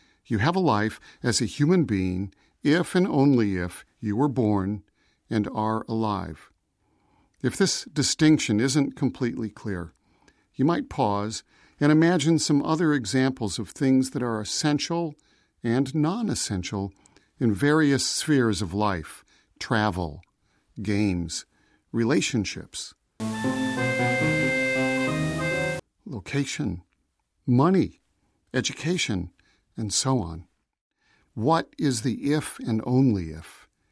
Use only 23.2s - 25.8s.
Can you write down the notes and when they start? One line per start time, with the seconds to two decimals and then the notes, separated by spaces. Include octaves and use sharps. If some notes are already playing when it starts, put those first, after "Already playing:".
Already playing: A2 A3
23.34 A5
23.44 C3 C4
23.55 A5
23.77 B2 B3 C5
23.99 B2 B3
24.21 D#2 D#3
24.42 C3
24.75 C3
24.99 C5
25.08 D#2 D#3 D#5
25.29 E2 E3
25.40 C5
25.51 F#2 F#3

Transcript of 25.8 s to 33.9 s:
location, money, education, and so on. What is the if and only if,